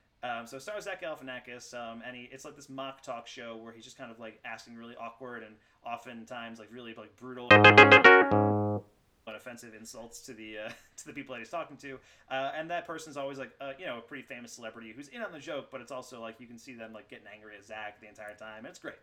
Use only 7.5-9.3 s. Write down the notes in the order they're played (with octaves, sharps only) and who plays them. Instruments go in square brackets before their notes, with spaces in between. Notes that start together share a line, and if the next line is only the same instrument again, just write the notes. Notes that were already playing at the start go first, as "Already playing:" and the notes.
[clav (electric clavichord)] G#2 C5 D#5
G#4 C5
C#4 G#4 C5
G#4 C5
C#4 F#4 A#4
G#2